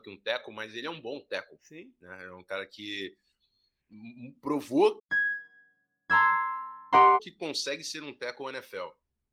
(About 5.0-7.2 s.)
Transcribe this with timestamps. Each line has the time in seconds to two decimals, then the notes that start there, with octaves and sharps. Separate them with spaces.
5.11 G#6
6.10 A5 A#5 C6 E6 G#6
6.93 G4 D#5 F#5 A#5 C6